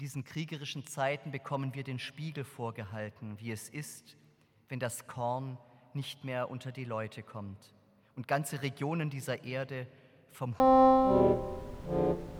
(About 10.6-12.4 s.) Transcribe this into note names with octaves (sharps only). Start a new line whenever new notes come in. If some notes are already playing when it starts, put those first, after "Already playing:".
Already playing: C4
E2 B2 G3
E2 D3 F3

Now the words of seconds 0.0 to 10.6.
diesen kriegerischen Zeiten bekommen wir den Spiegel vorgehalten, wie es ist, wenn das Korn nicht mehr unter die Leute kommt und ganze Regionen dieser Erde vom